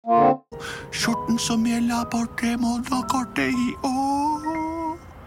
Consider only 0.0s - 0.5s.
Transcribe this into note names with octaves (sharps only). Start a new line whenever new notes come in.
D3 A#3 C4 F4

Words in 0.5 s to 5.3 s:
skjorten som jeg la bort det målkortet i år.